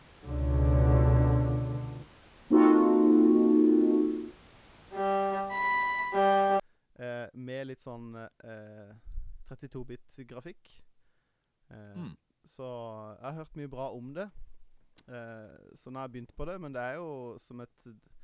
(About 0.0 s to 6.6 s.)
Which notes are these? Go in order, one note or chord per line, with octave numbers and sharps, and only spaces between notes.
C#2 B2 D3
A#3 C4 D#4 F4 F#4 A4
G3
B5
G3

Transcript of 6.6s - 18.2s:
Eh, med litt sånn eh, 32-bit-grafikk. Eh, Mm. Så jeg har hørt mye bra om det. Eh, så nå har jeg begynt på det, men det er jo som et